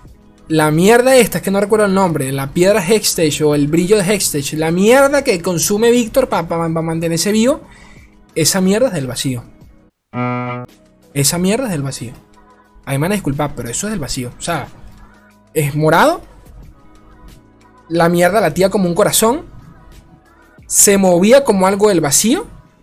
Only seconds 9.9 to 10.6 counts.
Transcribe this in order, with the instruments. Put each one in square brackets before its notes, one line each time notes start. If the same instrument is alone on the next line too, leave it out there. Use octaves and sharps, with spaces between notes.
[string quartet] B2